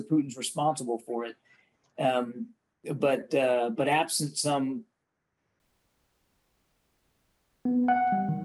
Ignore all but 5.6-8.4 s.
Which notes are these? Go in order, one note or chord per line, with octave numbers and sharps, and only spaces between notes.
B3
F#5
G3
D#3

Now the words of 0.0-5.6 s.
Putin's responsible for it. Um, but uh, but absent some